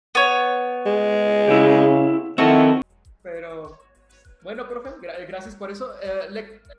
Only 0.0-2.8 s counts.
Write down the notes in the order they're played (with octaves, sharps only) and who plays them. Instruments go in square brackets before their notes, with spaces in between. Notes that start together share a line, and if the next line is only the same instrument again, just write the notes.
[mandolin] B3 C#5
[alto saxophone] G#3
[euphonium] C#3 [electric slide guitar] E4 G4
[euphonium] D#3 [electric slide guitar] C4 A4 [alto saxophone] E4 [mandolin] F#4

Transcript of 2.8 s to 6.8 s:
Pero, bueno, profe, gra- gracias por eso. Eh, le-